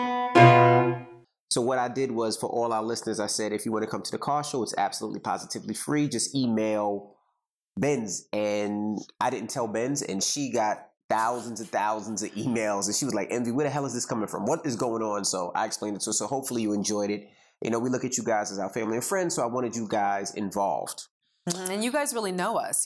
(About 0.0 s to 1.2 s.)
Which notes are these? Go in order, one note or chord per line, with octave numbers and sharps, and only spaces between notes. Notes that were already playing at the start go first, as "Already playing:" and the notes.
Already playing: B3
B2 B3 F4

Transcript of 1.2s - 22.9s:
so what I did was for all our listeners, I said, if you want to come to the car show, it's absolutely positively free. Just email Benz, and I didn't tell Benz, and she got thousands and thousands of emails, and she was like, "Envy, where the hell is this coming from? What is going on?" So I explained it to her. So hopefully you enjoyed it. You know, we look at you guys as our family and friends, so I wanted you guys involved. Mhm. And you guys really know us.